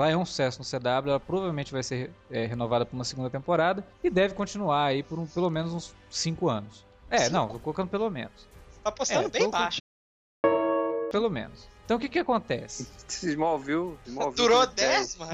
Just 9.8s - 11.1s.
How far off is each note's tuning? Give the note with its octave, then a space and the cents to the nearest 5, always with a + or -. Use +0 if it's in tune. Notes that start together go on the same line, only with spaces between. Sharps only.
E4 -10 A#4 -15 C#5 +0